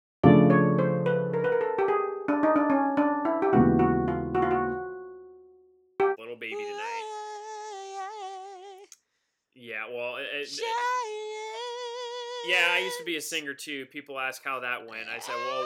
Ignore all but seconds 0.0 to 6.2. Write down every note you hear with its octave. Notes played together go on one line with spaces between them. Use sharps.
C#3 F3 A3 D4 D5
C#5
C5
B4
A#4
B4
A#4
A4
G4
G#4
D4
D#4
D4
C#4
D4
E4
G4
D#2 C#3 E3 G#3 B3 F#4
F#4
F4
F#4
F4
F#4
G4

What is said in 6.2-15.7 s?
a little baby tonight. Yeah, well, it, it- Giants. Yeah, I used to be a singer too. People ask how that went. I said, well,